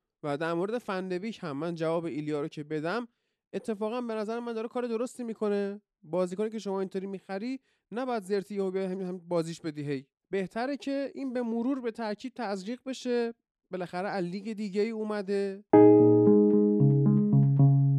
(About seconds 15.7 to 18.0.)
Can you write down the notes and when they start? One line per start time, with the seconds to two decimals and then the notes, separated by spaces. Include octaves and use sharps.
15.73 A#2 D#4 G#4
16.00 A#2
16.27 G#3
16.53 G#3
16.80 C#3
17.06 G#3
17.33 C#3
17.60 C#3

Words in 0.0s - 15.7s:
و در مورد فندبیک هم من جواب ایلیا رو که بدم اتفاقا به نظر من داره کار درستی می‌کنه. بازیکنی که شما اینطوری می‌خری نباید زرتی یهو بیای همین هم بازیش بدی. هی. بهتره که این به مرور به تاکید تزریق بشه. بالاخره از لیگ دیگه ای اومده